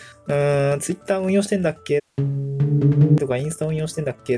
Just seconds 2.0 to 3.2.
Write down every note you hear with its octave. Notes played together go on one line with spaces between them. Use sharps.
C#3
D3
C#3
D3
D#3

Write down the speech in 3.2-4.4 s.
とか、インスタ運用してんだっけ？